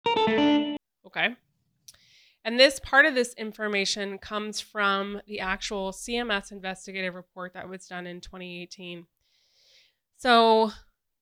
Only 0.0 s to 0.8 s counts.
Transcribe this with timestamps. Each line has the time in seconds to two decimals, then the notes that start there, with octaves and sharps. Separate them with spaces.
0.06 A#4
0.17 A4
0.27 A3
0.38 D4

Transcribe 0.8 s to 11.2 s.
Okay. And this part of this information comes from the actual CMS investigative report that was done in 2018. So,